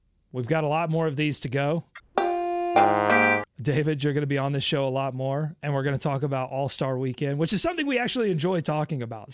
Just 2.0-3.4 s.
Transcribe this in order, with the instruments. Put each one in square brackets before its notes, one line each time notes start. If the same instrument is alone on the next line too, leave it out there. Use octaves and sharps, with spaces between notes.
[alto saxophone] F4 [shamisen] G4
[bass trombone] G#2 [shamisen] E3 F5 G5
[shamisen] A#3 [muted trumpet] G4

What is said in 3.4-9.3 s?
David, you're going to be on this show a lot more, and we're going to talk about All Star Weekend, which is something we actually enjoy talking about.